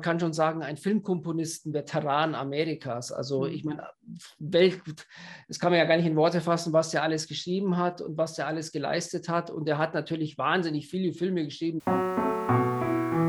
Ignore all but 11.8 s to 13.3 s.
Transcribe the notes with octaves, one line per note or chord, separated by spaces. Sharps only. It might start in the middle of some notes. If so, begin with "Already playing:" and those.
F#3
A3
B2
E4
E3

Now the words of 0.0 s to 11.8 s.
kann schon sagen, ein Filmkomponisten, Veteran Amerikas. Also mhm. ich meine, Welt, das kann man ja gar nicht in Worte fassen, was der alles geschrieben hat und was der alles geleistet hat. Und er hat natürlich wahnsinnig viele Filme geschrieben.